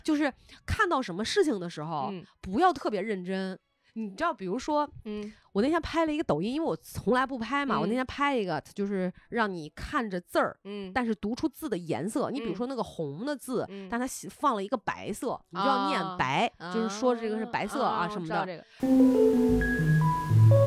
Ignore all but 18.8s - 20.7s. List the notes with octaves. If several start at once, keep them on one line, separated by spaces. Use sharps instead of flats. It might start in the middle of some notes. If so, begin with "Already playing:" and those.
C4
B4
A4
B3
G#1
G#6
D#3
B5
A2
C#5